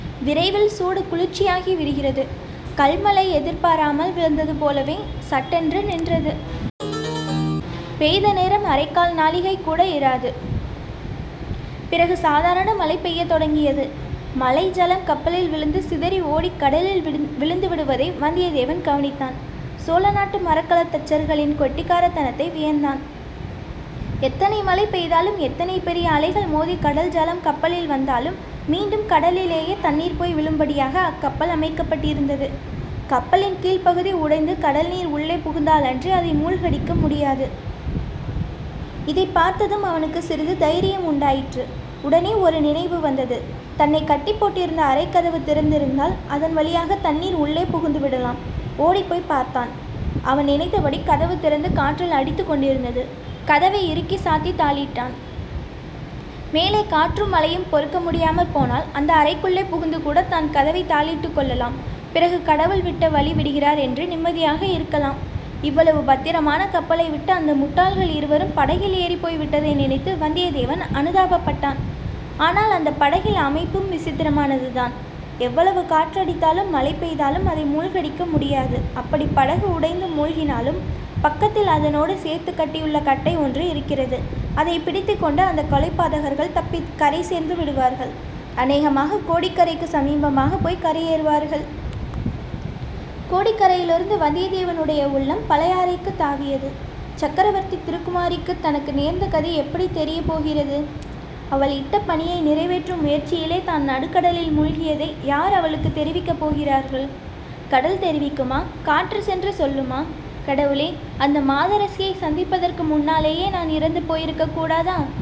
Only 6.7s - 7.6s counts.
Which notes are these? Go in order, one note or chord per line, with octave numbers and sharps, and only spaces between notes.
D#2 G#4
A4
D#3 A#4
A4
D#2 G4